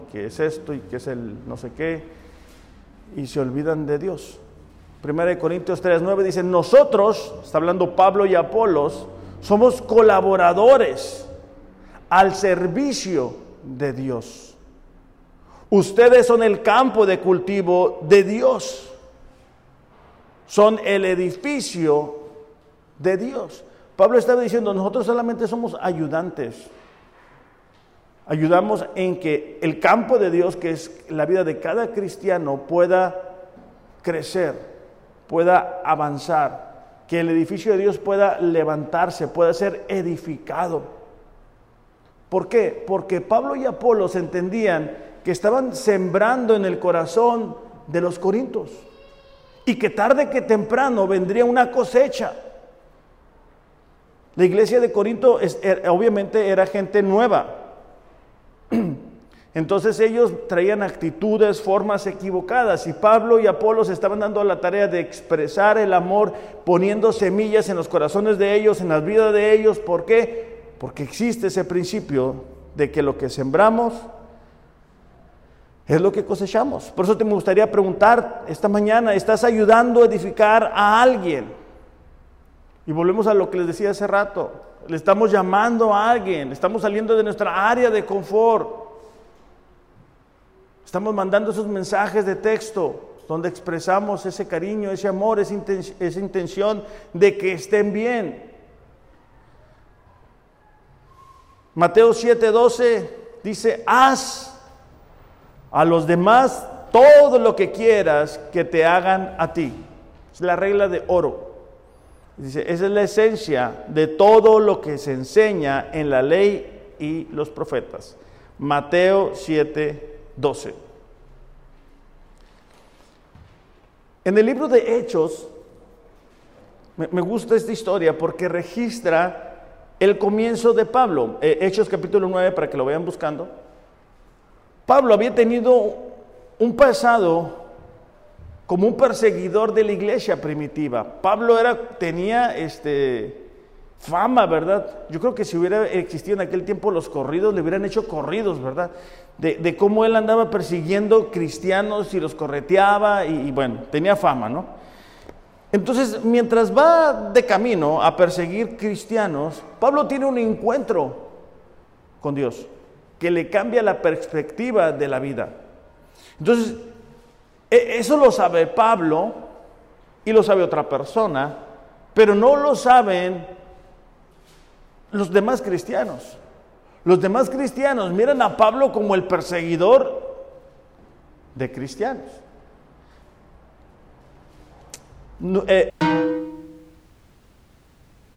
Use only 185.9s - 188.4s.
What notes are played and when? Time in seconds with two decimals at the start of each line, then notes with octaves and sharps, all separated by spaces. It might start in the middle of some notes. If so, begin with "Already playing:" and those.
186.01 E3 D#4 B4